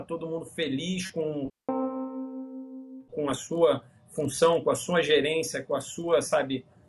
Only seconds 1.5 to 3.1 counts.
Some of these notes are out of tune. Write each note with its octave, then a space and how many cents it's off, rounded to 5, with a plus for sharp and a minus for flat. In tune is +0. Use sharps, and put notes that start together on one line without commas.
C4 +0 A#4 -25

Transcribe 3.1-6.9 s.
com a sua função, com a sua gerência, com a sua, sabe,